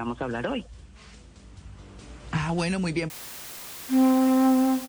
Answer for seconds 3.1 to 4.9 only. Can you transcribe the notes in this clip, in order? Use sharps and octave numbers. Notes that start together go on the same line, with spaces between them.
C4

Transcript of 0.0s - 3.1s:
vamos a hablar hoy. Ah, bueno, muy bien.